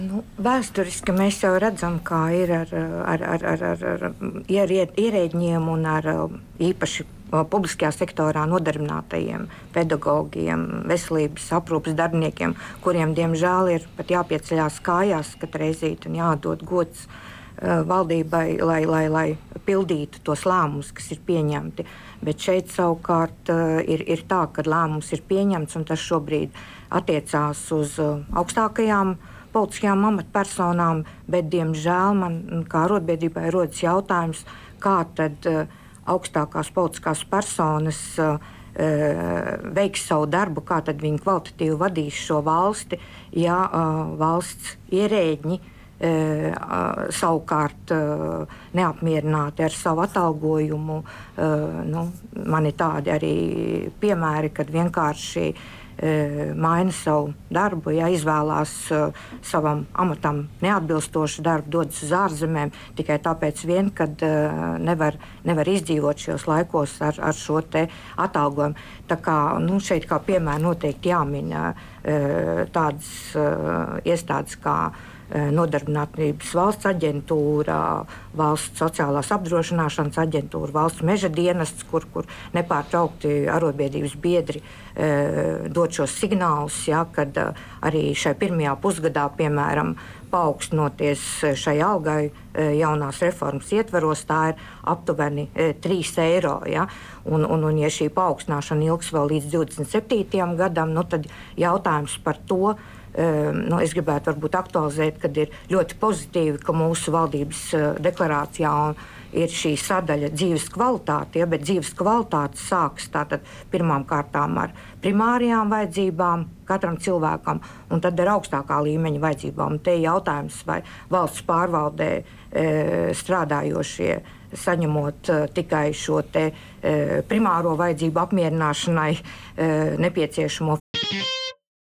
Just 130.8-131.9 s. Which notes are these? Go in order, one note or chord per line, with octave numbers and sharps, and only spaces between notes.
A#4
G#4
G3
C5